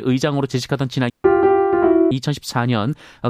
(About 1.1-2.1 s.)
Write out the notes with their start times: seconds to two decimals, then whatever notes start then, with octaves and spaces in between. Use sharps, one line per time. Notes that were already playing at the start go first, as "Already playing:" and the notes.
1.24 F4 G4
1.43 F4 G4
1.73 F4
1.82 E4 F#4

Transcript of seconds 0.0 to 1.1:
의장으로 재직하던 지난